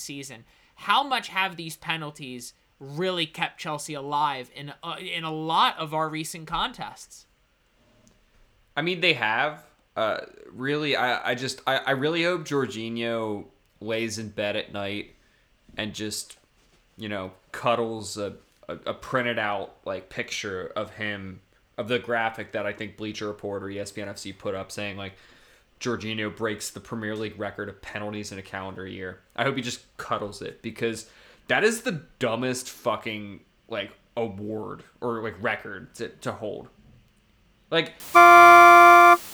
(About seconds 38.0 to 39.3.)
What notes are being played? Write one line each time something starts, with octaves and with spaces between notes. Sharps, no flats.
F4 D6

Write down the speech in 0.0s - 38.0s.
season. How much have these penalties really kept Chelsea alive in uh, in a lot of our recent contests? I mean, they have. Uh, really, I, I just I, I really hope Jorginho lays in bed at night and just you know cuddles a, a, a printed out like picture of him of the graphic that I think Bleacher Report or ESPN FC put up saying like Jorginho breaks the Premier League record of penalties in a calendar year. I hope he just cuddles it because that is the dumbest fucking like award or like record to, to hold. Like,